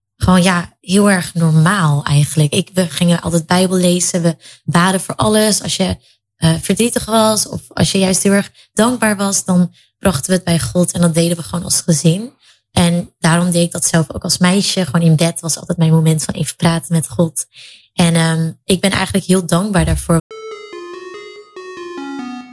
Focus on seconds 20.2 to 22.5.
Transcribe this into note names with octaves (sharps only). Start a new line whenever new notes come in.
A4
G#4
F4
F#4
G#4
F#4
F4
C#4
B3